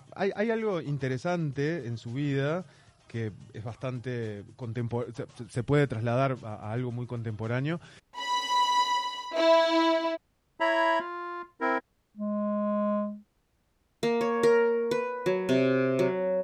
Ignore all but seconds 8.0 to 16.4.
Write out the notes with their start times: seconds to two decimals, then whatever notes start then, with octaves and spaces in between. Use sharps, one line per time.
8.18 B5
9.35 E4
10.60 E4 C#5 E5 A#5 B5
10.99 F4
11.61 C4 E4 A#4
12.17 G#3
14.03 A#3
14.21 C#5
14.43 A#4
14.91 B4
15.26 F#3
15.49 C3
15.99 F#3